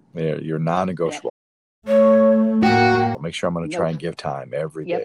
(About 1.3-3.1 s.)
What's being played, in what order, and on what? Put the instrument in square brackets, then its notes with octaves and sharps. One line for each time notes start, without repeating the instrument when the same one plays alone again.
[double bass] A3 [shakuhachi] C#5
[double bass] A2 A#3 [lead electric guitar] F#4 [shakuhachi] G5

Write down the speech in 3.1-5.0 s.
Yep. Make sure I'm going to try and give time every day.